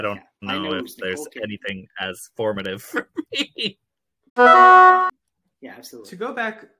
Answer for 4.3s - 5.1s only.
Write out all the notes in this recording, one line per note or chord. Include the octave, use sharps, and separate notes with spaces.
B3
E5
F#4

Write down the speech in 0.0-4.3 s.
I don't Yeah, I know, know if there's Nicole anything as formative for me.